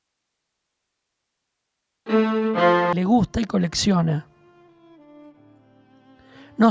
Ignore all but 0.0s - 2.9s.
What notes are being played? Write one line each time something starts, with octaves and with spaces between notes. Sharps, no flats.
A3
F3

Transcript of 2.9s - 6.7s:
le gusta y colecciona. No